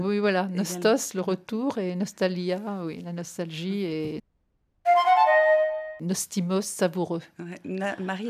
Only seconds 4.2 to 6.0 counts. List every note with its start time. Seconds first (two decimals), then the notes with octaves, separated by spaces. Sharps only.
4.86 F5
4.96 C6
5.06 F#5
5.16 A5
5.26 D#5